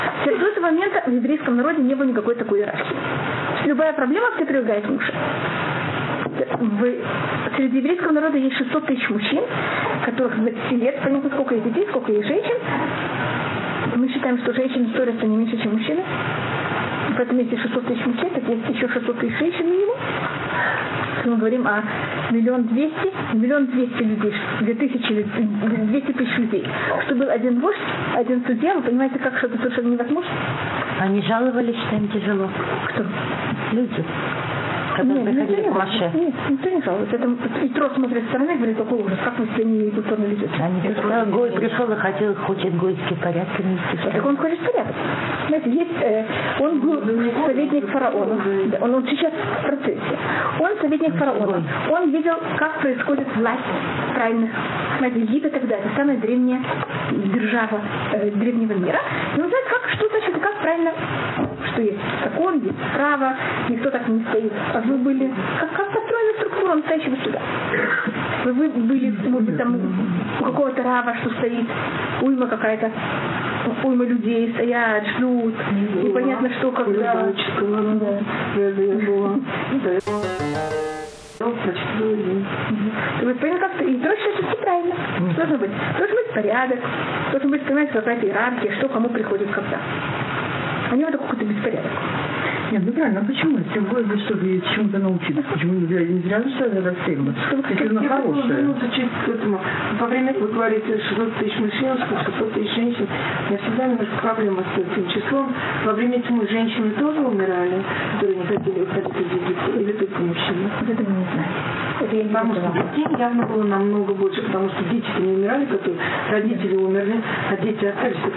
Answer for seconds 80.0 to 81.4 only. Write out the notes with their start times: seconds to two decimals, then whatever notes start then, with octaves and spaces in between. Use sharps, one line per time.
80.07 G#3
80.23 F#3
80.39 D3
80.55 D#3
80.71 D#3